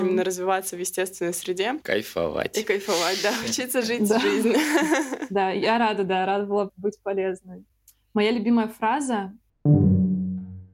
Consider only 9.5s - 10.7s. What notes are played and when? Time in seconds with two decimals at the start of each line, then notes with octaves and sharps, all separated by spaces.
9.65 D3
9.73 G2
9.82 F#2